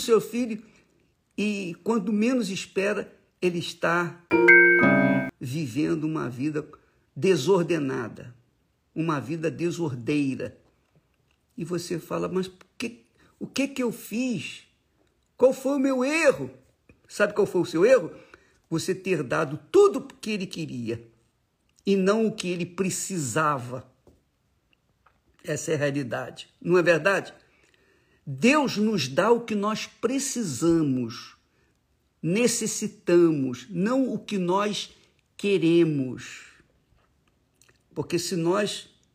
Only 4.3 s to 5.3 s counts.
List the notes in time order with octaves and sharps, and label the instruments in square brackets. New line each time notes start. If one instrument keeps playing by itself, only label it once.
[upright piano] F3 A#4 D7
[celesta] G6 C7 C#7
[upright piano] C2 C#3 D#6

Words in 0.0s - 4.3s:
seu filho e, quando menos espera, ele está